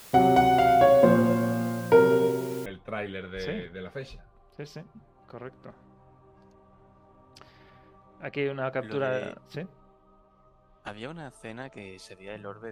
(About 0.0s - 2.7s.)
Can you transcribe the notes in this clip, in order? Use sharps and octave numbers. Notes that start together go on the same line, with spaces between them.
C3 F#3 F#5
F#5
F5
C#5
A#2 F3 C5
C3 F#3 A#4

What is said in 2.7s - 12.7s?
el tráiler de, Sí. de la fecha. Sí, sí, correcto. Aquí hay una captura. de- ¿Sí? Había una escena que sería el orbe